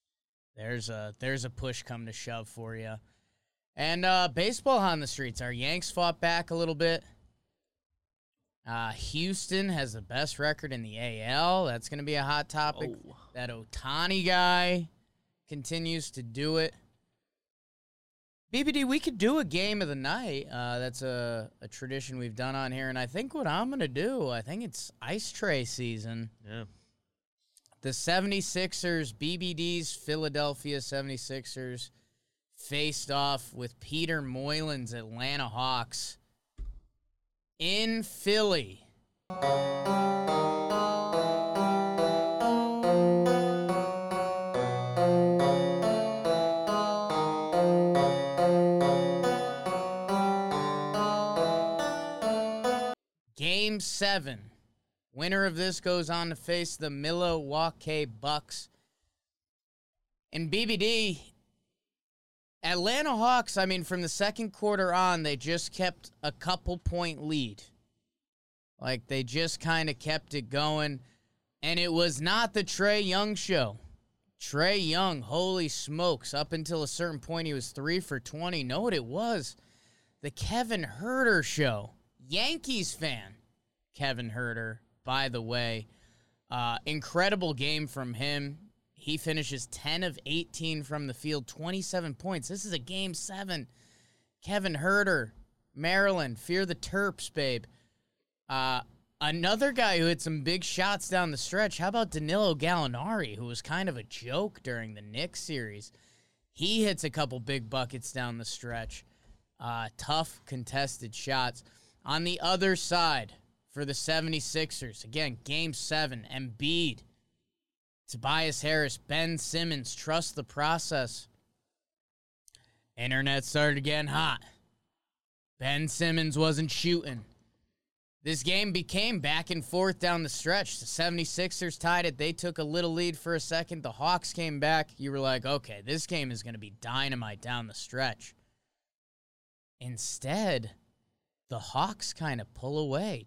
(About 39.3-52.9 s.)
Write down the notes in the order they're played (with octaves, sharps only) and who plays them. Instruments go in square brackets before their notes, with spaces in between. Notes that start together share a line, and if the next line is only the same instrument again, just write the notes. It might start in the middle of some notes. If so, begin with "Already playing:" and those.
Already playing: [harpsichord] F#3
C#3
G3
D#3
G#3
E3
G3
E3
A#3
F3
B3
F#3
F#3
B2
F3
C#3
A3
E3
G#3
D#3
F3
C#3
F3
C#3
B3
F#3
G3
D3
G#3
E3
D4
A3
B3